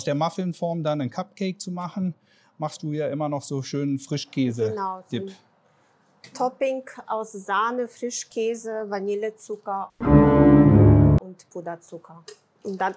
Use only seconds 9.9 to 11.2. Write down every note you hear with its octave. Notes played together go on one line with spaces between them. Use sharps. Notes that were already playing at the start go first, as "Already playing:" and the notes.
C#2 D3
D2 G#2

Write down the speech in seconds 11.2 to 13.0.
und Puderzucker. Und dann